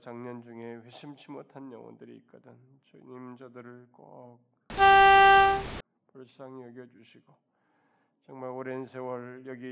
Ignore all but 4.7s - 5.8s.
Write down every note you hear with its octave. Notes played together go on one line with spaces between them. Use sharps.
G4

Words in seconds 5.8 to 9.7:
불쌍히 여겨 주시고 정말 오랜 세월 여기